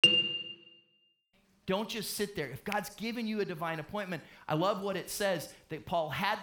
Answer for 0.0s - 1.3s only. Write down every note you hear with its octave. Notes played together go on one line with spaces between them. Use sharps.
F7